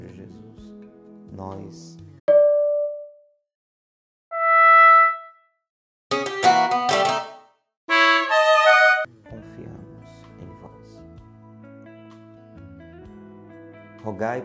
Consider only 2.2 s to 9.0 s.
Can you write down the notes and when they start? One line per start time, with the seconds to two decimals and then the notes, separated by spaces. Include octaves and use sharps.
2.28 D5
4.34 E5
6.11 C#4 G#4
6.26 G4
6.43 E3 A#3 F#4
6.71 B3
6.89 G3 A3 G4
7.05 A3 D#4
7.90 E4 C#5
8.30 D#5 A5
8.66 F#5